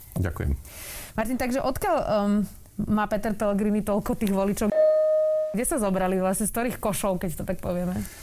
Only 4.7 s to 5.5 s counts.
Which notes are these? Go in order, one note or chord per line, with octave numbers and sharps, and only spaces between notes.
D#5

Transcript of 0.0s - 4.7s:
Ďakujem. Martin, takže odkiaľ um, má Peter Pellegrini toľko tých voličov?